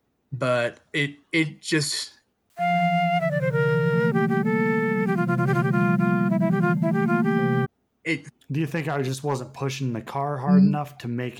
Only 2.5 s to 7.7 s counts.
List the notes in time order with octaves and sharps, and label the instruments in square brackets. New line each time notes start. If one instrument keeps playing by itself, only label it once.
[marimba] F3 [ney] F5
[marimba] F3
E3
[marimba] D3 [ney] E5
[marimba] C3 [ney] D5
[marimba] D3 [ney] C5
[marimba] D3 [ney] A#4
[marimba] E3
F3
A3
A#3
[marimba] A3 [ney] G4
[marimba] G3 [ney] G4
[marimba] A#3 [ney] A4
[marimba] G3
F3
[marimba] E3 [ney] G4
[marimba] C3 [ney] F4
[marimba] C3 [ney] F4
[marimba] D3 [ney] F4
[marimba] E3 [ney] G4
[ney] F4
[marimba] A3
[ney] G4
[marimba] G3
[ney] F4
[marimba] F3
G3
[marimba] A#3 [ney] F4
[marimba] G3
[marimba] F3 [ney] E4
[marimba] E3 [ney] E4
[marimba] D3 [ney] G4
[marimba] E3 [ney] F4
[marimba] A3
[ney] E4
[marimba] A3 [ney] G4
[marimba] A#3
[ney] F4
[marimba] A3
[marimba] E3 [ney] G4
[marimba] C3